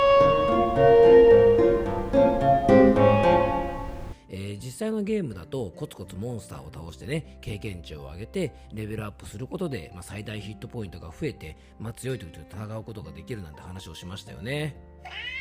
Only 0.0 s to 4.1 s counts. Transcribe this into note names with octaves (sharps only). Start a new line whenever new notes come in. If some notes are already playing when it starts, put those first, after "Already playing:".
Already playing: C#5
D#3
A#3 F4
C#3 A#4
F3 C4 F4
G#2
D#3 G3 C#4 F4
G2
F3 A#3 C#4
C#3
G#3 C4 G4
G#2 C#4
F3